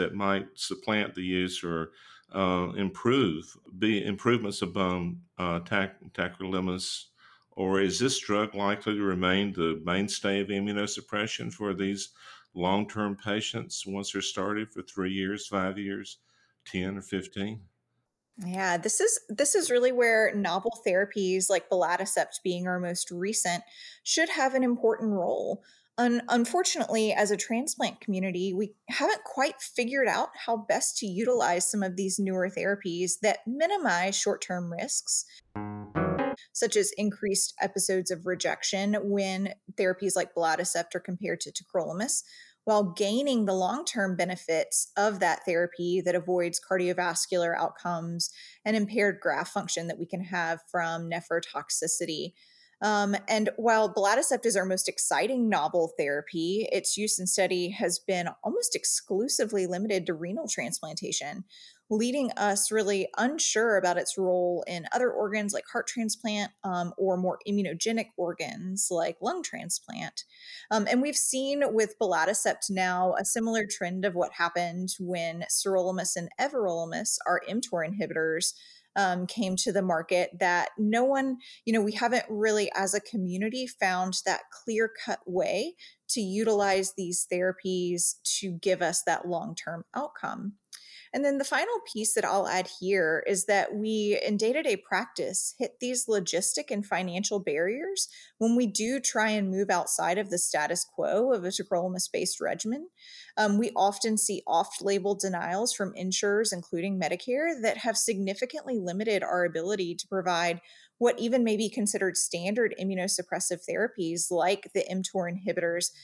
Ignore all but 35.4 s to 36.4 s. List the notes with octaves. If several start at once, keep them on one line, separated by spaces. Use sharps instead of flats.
G#2
F2 D#3 E3 F#3
C4 C#4 G#4 B4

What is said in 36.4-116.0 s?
such as increased episodes of rejection when therapies like belatacept are compared to tacrolimus, while gaining the long term benefits of that therapy that avoids cardiovascular outcomes and impaired graft function that we can have from nephrotoxicity. Um, and while belatacept is our most exciting novel therapy, its use and study has been almost exclusively limited to renal transplantation, leading us really unsure about its role in other organs like heart transplant um, or more immunogenic organs like lung transplant. Um, and we've seen with belatacept now a similar trend of what happened when sirolimus and everolimus, our mTOR inhibitors, um, came to the market that no one, you know, we haven't really as a community found that clear cut way to utilize these therapies to give us that long term outcome. And then the final piece that I'll add here is that we, in day to day practice, hit these logistic and financial barriers when we do try and move outside of the status quo of a tacrolimus based regimen. Um, we often see off label denials from insurers, including Medicare, that have significantly limited our ability to provide what even may be considered standard immunosuppressive therapies like the mTOR inhibitors